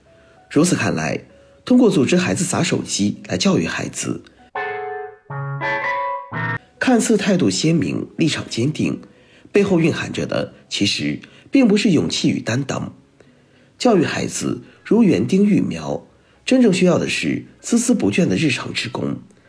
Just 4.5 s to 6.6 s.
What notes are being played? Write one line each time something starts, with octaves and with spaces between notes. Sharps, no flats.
G#4 A4 C5 F#5
C#3
E4 G#4 C#5 G5 A5
C5 C#5 A#5 B5
A#2 D3 E3 C4 A#4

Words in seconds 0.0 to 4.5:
如此看来，通过组织孩子砸手机来教育孩子。